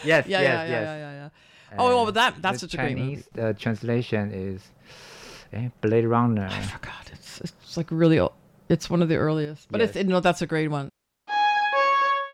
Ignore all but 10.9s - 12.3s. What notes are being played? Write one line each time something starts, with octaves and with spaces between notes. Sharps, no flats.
G#5
C#5